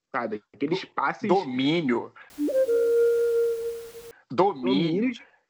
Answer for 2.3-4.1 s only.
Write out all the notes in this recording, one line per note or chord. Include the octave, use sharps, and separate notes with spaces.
D4
D5
C5
A#4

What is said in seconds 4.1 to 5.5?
Domínio. Domínio de